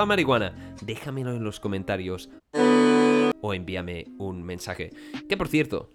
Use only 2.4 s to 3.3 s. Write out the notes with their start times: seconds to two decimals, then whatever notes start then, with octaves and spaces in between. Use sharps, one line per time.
2.55 D3 F#3 B3 E4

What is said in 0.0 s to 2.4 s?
marihuana, déjamelo en los comentarios